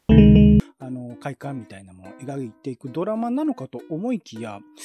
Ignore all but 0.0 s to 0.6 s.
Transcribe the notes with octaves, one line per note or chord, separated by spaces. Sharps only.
C#2 C3 D#3 A3
G#3
G#3